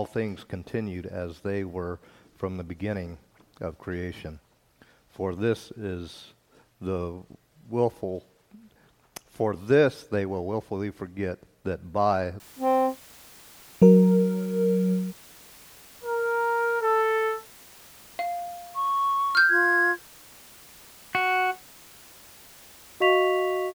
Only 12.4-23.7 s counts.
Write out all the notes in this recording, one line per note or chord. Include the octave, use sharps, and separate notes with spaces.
C4
F#3 A#4
A#4
A4
F5
C#6
F6 G6
F4 G#6
F#4
F#4 D#5 F5 C#6 B6 F7